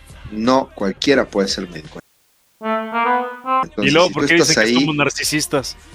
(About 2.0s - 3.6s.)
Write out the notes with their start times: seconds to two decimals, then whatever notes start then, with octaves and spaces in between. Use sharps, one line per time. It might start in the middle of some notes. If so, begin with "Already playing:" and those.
2.63 A3
2.93 A#3
3.05 B3
3.46 C4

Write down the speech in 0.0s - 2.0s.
no cualquiera puede ser médico.